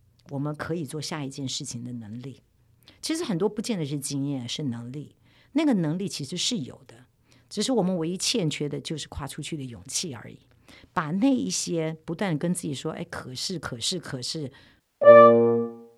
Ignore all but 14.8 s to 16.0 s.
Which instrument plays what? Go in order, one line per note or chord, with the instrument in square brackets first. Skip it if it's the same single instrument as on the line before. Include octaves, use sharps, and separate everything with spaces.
[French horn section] A#2 A#3 D5